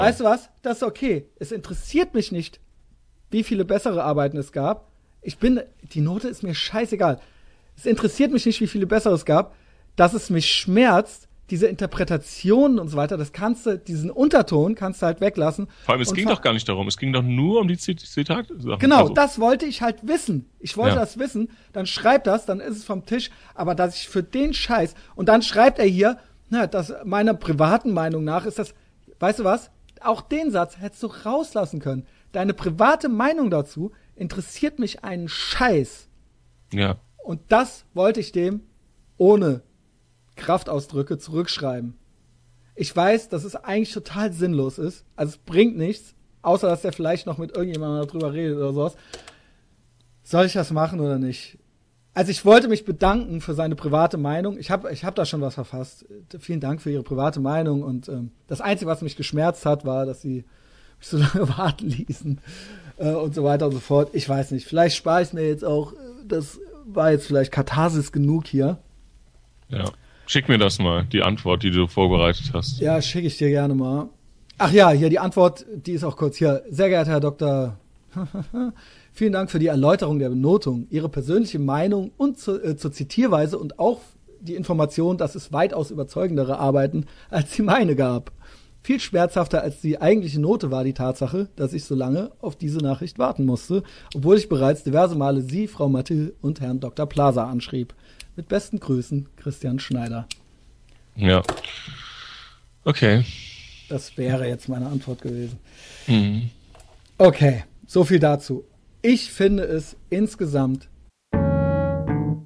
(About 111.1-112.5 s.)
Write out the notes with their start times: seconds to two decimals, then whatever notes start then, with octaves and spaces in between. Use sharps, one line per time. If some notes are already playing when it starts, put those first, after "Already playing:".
111.33 C2 F2 D#3 A3 C#4
112.07 A1 D3